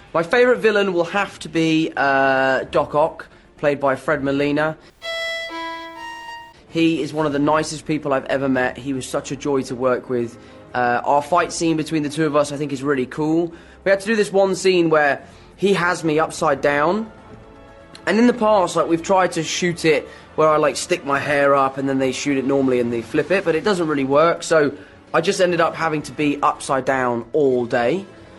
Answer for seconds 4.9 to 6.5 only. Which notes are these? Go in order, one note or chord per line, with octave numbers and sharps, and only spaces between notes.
E5
E4
A#5